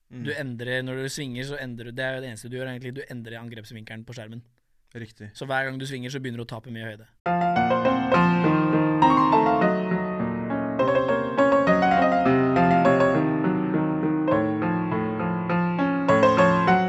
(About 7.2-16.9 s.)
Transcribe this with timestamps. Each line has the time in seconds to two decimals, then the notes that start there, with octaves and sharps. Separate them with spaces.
7.26 F3 F5
7.41 F5
7.56 A#2 F#5
7.70 C5
7.85 C4 C5
8.12 F3 C5
8.44 D#3
8.73 D#3
9.02 C4 A#5
9.10 C#6
9.17 C6
9.32 A3 A5
9.46 F5
9.61 F#3 D#5
9.91 F#3
10.20 A#2
10.50 C#4
10.79 C3 C5
10.88 C#5
10.95 C5
11.08 A#3 C#5
11.37 C#4 C#5
11.52 C#5
11.67 F#3 D#5
11.82 F#5
11.91 F5
11.96 C4
12.02 D#5
12.12 F5
12.25 C3
12.56 F3 F5
12.71 F5
12.85 C3 C#5
13.00 C#5
13.15 D#3
13.44 F#3
13.74 D#3
14.03 D#3
14.28 C5
14.31 A2 C#5
14.62 F3
14.91 A2
15.19 F3
15.49 F3
15.79 C#4
16.08 A2 C#5
16.23 C5
16.37 F3 C#5
16.67 F#3 F#5